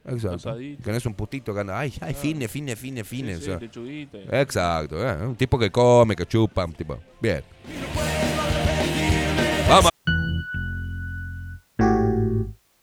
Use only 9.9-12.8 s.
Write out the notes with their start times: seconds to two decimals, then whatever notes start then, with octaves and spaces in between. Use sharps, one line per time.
10.07 F1 E2 E3 F#6
10.54 F1
11.79 G#1 A2 F#4 G4